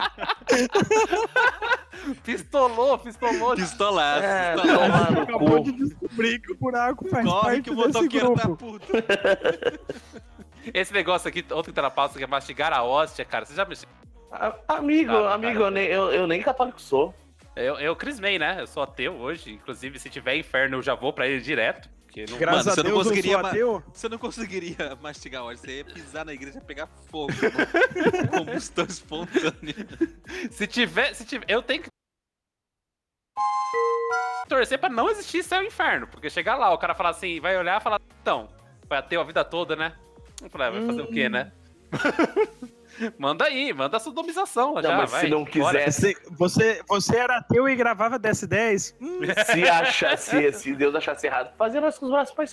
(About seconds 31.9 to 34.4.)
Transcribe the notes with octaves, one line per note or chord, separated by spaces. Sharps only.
G#5 C6
A#4 B6
F#5 B5 F6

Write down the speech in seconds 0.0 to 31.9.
Pistolou, pistolou. Pistolaço. É, pistolaço. Acabou cu. de descobrir que o buraco faz Corre parte que o motoqueiro tá grupo. puto. Esse negócio aqui, outro que tá na pauta, que é mastigar a hóstia, cara. Você já mexeu? Amigo, Tá, amigo, cara. eu nem, eu, eu nem católico sou. Eu, eu crismei, né? Eu sou ateu hoje. Inclusive, se tiver inferno, eu já vou pra ele direto. Porque não... Graças Mano, a você não Deus eu conseguiria ma- ateu. Você não conseguiria mastigar hoje, você ia pisar na igreja e pegar fogo. Combustão espontânea. Se tiver, se tiver, eu tenho que